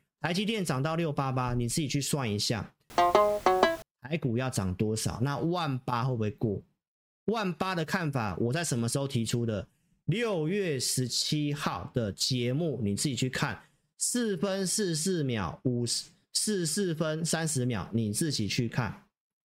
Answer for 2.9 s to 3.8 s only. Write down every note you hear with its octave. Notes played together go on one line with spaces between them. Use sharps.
F3
G#3
F#3
E4